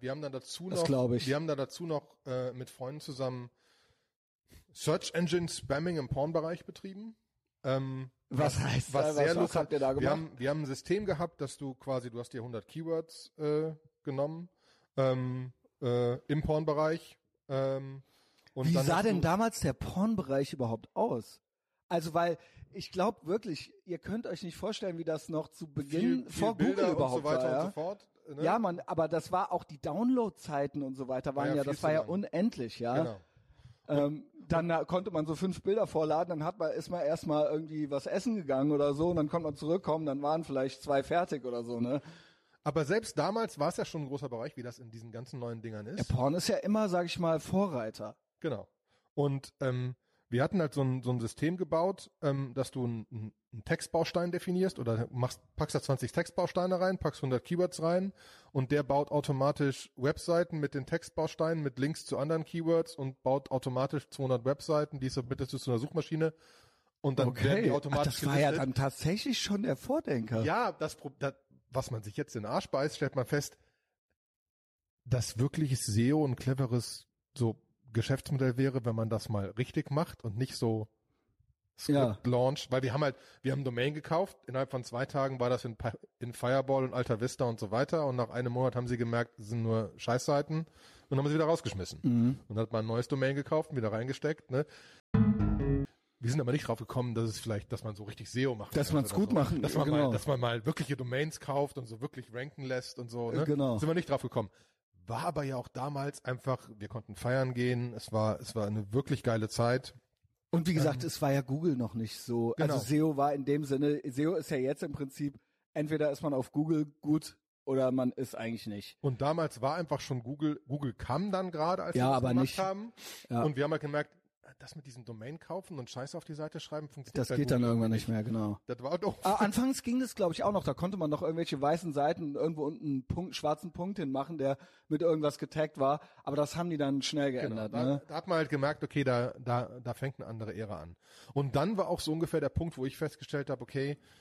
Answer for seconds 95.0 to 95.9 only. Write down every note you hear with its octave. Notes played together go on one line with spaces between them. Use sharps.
D1 A2 G#3 A3
D1 G#1 G#2
G1 C#3